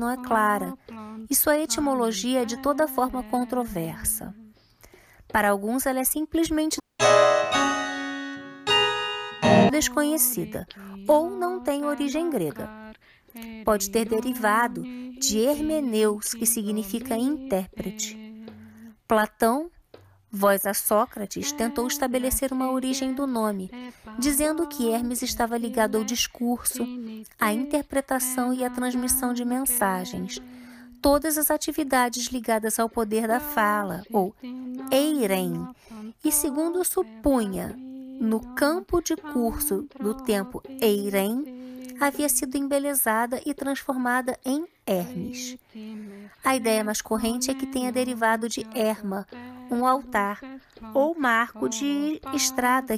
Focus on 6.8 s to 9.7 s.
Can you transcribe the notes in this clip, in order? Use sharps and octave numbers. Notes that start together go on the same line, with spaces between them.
E4 G#4 C5 D5 D#5 F#5
C#4 F#4 F#5 D#6
G#4 B4 A#5
A#1 G2 A#2 D#3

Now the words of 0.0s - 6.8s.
não é clara e sua etimologia é de toda forma controversa. Para alguns, ela é simplesmente